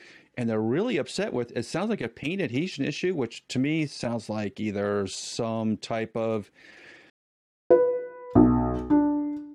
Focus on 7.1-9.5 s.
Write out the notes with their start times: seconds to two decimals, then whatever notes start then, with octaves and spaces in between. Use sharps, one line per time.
7.70 B4
8.35 B1
8.90 D4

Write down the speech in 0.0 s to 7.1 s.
And they're really upset with it. Sounds like a paint adhesion issue, which to me sounds like either some type of